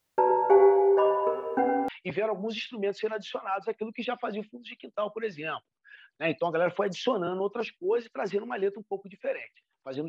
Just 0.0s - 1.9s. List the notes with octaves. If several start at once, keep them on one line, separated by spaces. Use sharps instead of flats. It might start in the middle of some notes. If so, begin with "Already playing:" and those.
F#4 B4 D5 A5 A#5
G4 C5 F5 G#5
C5 D#5 B5 D6
A#4
C#4 B4 F#5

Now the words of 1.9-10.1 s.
e vieram alguns instrumentos sendo adicionados, aquilo que já fazia o fundo de quintal, por exemplo. Né? Então a galera foi adicionando outras coisas e trazendo uma letra um pouco diferente, fazendo